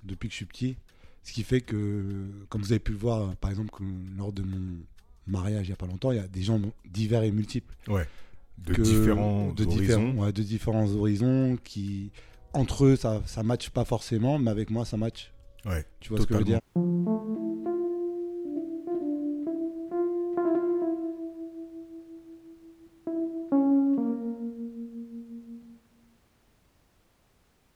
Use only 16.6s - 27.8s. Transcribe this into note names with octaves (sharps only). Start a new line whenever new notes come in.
F3
A3
E4
F4
D4
E4
F4
E4
D4
E4
F4
F4
E4
F4
E4
E4
C#4
A#3